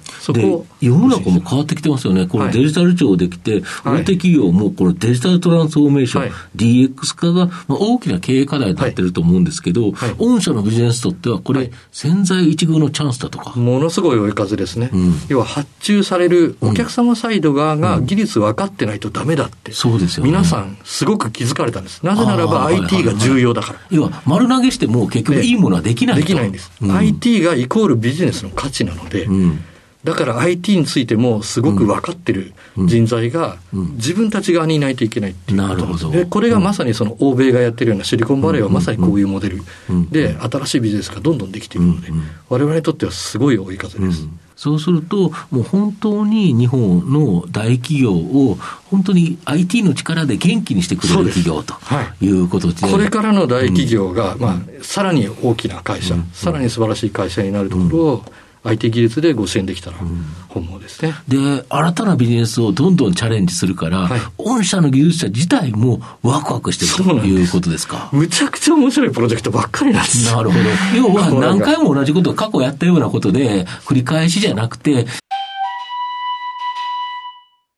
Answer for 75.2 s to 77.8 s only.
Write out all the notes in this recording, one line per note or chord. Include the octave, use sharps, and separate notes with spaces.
G5
B5
B5
B5
B5